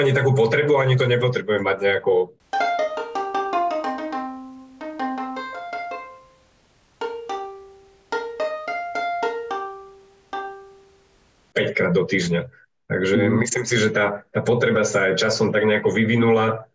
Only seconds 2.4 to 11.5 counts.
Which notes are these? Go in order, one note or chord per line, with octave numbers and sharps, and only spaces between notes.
G5
F5
D#5
A#4
G4
G4
F4
D#4
C4
D#4
C4
D#4
C4
C4
C5
F5
F5
C5
A#4
G4
A#4
D#5
F5
F5
A#4
G4
G4